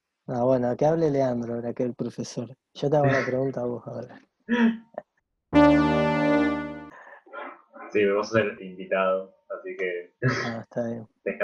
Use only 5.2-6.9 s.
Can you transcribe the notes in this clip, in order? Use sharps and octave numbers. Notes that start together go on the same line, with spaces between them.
D#2 D4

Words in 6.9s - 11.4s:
Sí, vamos a ser invitado, así que Ah, está bien.